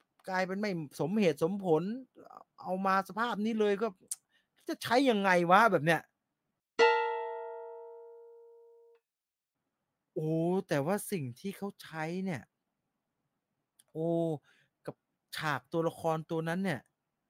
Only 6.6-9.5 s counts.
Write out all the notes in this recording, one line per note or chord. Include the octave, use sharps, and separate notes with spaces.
A#4 E5 A5 A#5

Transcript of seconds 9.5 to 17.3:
โอ้แต่ว่าสิ่งที่เขาใช้เนี่ยโอ้กับฉากตัวละครตัวนั้นเนี่ย